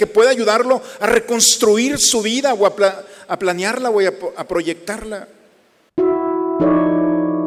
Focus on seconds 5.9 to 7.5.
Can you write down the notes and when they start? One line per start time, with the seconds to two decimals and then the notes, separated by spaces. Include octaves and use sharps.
5.98 E4 F#4 E5
6.60 F3 D#4 E4 A4 C#5 D5